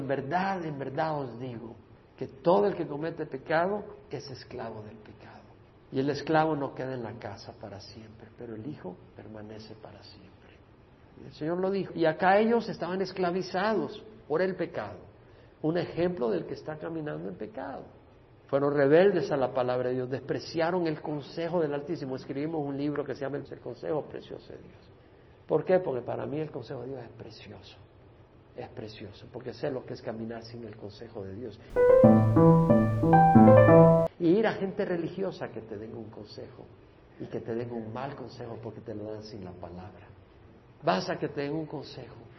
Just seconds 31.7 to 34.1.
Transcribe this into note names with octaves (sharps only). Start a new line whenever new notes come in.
B4
C5
A2 D5
E3
A2 D5
E3
G5
A2
C5
D5
E3 E5